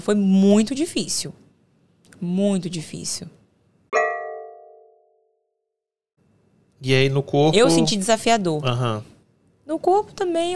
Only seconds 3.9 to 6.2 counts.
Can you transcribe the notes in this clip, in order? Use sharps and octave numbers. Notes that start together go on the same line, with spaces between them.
G4 A4 A#4 D#5 F5 F#5